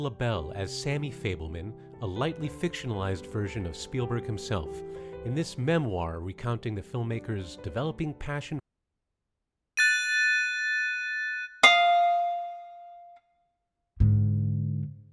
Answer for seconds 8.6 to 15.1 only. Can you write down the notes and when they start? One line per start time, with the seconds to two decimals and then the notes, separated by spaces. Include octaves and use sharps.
9.77 F#6 A6 D#7
11.63 F5 D#6
14.00 G#2 D3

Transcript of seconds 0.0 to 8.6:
LaBelle as Sammy Fabelman, a lightly fictionalized version of Spielberg himself, in this memoir recounting the filmmaker's developing passion